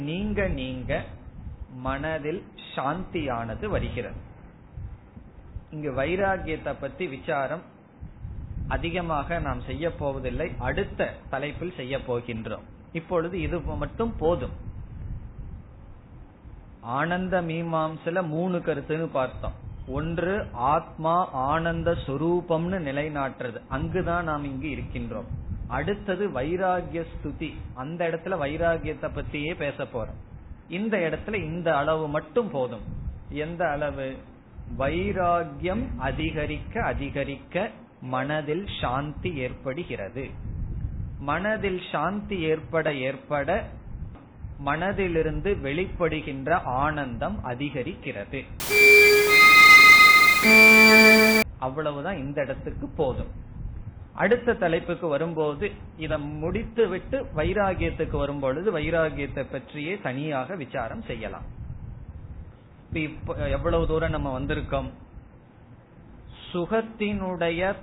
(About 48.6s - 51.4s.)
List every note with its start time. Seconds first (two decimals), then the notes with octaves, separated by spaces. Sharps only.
48.71 G#4 D7
49.29 D#6 C7
50.45 A3 D7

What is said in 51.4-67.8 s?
அவ்வளவுதான் இந்த இடத்துக்கு போதும். அடுத்த தலைப்புக்கு வரும்போது இதை முடித்து விட்டு வைராகியத்துக்கு வரும்பொழுது வைராகியத்தை பற்றியே தனியாக விசாரம் செய்யலாம். இப்ப எவ்வளவு தூரம் நம்ம வந்திருக்கோம்? சுகத்தினுடைய